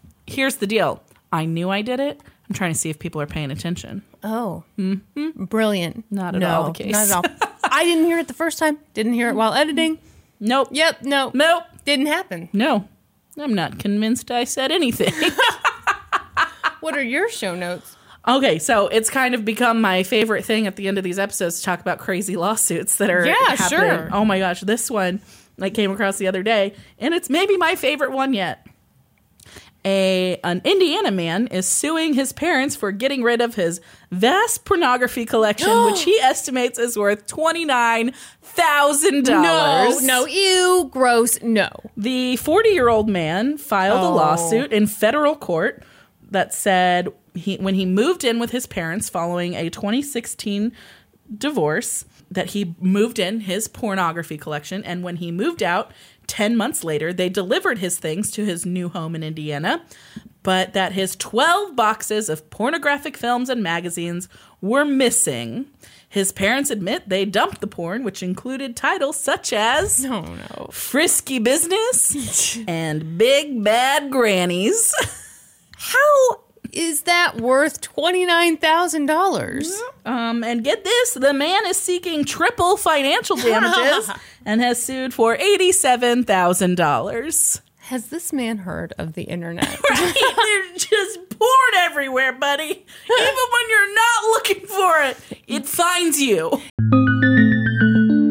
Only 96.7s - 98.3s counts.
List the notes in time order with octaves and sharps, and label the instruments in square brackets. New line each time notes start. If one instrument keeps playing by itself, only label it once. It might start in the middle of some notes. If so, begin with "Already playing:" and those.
[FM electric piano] A2
C4 D#6
A2 F#6
C4 A6
A3 A#6
A#2 A6
A#2 G6
A3 F#6
A3
D4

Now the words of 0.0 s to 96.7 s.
here's the deal. I knew I did it. I'm trying to see if people are paying attention. Oh, brilliant! Not at no, all the case. Not at all. I didn't hear it the first time. Didn't hear it while editing. Nope. Yep. No. Nope. Didn't happen. No. I'm not convinced I said anything. What are your show notes? Okay, so it's kind of become my favorite thing at the end of these episodes to talk about crazy lawsuits that are Yeah, happening. sure. Oh my gosh, this one I came across the other day, and it's maybe my favorite one yet. A an Indiana man is suing his parents for getting rid of his vast pornography collection, which he estimates is worth twenty nine thousand No, dollars. no, no, ew, gross, no. The 40 year old man filed a Oh. lawsuit in federal court that said he, when he moved in with his parents following a 2016 divorce, that he moved in his pornography collection. And when he moved out 10 months later, they delivered his things to his new home in Indiana. But that his 12 boxes of pornographic films and magazines were missing. His parents admit they dumped the porn, which included titles such as No, oh, no. Frisky Business and Big Bad Grannies. How is that worth $29,000? Um, and get this, the man is seeking triple financial damages and has sued for eighty-seven thousand dollars. Has this man heard of the internet? They're just porn everywhere, buddy. Even when you're not looking for it, it finds you.